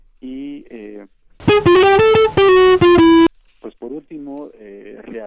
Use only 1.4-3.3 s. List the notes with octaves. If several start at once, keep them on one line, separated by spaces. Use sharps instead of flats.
G#4
F4
F#4
G4
A4
A4
G4
F#4
F4
E4